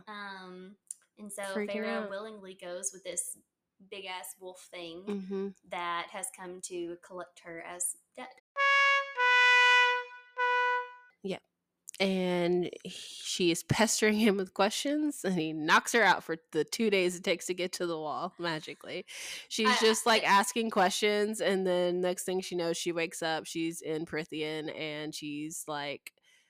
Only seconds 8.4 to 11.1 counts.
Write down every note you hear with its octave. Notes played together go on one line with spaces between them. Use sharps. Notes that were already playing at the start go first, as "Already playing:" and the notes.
C#5
B4
B4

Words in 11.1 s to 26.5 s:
Yeah. And he- she is pestering him with questions, and he knocks her out for the two days it takes to get to the wall magically. She's I- just like I- asking questions, and then next thing she knows, she wakes up. She's in Prythian, and she's like